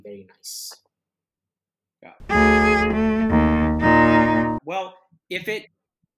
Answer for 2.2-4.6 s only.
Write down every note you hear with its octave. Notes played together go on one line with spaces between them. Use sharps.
D2 G#4
A3
D#2
A#2 D#4